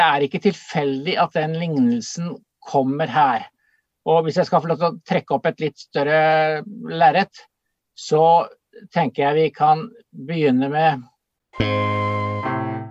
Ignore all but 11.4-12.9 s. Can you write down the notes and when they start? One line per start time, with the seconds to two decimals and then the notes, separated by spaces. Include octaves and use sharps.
11.60 G#2 C4 C6
12.43 A2 C3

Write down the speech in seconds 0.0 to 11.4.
er ikke tilfeldig at den lignelsen kommer her. Og hvis jeg skal få lov til å trekke opp et litt større lerret, så tenker jeg vi kan begynne med